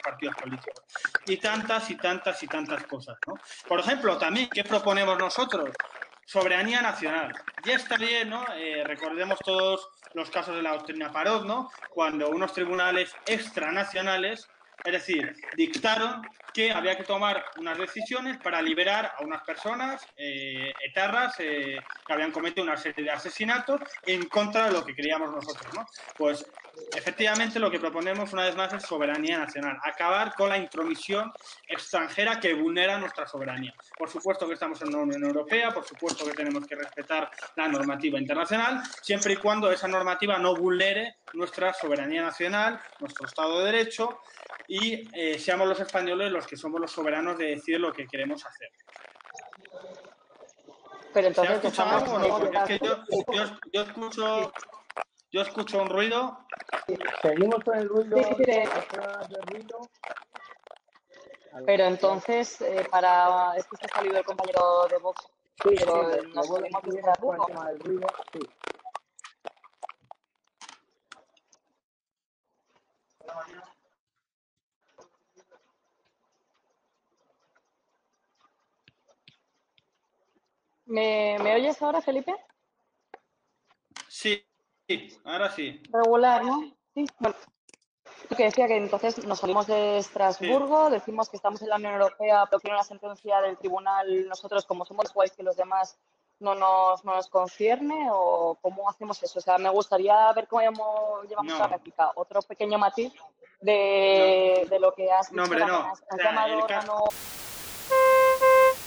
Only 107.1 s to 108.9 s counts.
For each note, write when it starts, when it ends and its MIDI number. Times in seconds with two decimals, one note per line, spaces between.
107.92 108.33 72
108.42 108.68 72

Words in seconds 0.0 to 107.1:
partidos políticos. Y tantas y tantas y tantas cosas. ¿no? Por ejemplo, también, ¿qué proponemos nosotros? Soberanía nacional. Ya está bien, ¿no? Eh, recordemos todos los casos de la doctrina Parot, ¿no? Cuando unos tribunales extranacionales es decir, dictaron que había que tomar unas decisiones para liberar a unas personas eh, etarras eh, que habían cometido una serie de asesinatos en contra de lo que queríamos nosotros. ¿no? Pues efectivamente lo que proponemos una vez más es soberanía nacional, acabar con la intromisión extranjera que vulnera nuestra soberanía. Por supuesto que estamos en la Unión Europea, por supuesto que tenemos que respetar la normativa internacional, siempre y cuando esa normativa no vulnere nuestra soberanía nacional, nuestro Estado de Derecho y eh, seamos los españoles los que somos los soberanos de decir lo que queremos hacer. Pero entonces ¿Se ha escuchado algo o no? Porque es que yo, yo, yo, escucho, yo escucho un ruido. Seguimos con el ruido. Sí, ruido. Pero entonces, eh, para. Es que se ha salido el compañero de Vox. Sí, pero sí, nos tenemos a del ruido. Sí. ¿Me, ¿Me oyes ahora, Felipe? Sí, sí, ahora sí. Regular, ¿no? Sí. Bueno, lo que decía que entonces nos salimos de Estrasburgo, decimos que estamos en la Unión Europea, pero que una sentencia del tribunal, nosotros como somos iguales que los demás, no nos, no nos concierne o cómo hacemos eso. O sea, me gustaría ver cómo llevamos, llevamos No. la práctica. Otro pequeño matiz de, de lo que has No, dicho, hombre, no. Has, has O sea, llamado